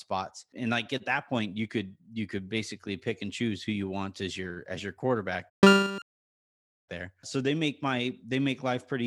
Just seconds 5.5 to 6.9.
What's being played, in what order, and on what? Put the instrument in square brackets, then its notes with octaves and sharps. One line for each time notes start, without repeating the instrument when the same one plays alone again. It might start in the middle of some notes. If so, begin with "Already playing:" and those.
[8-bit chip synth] G3 F6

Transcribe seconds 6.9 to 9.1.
there. So they make my they make life pretty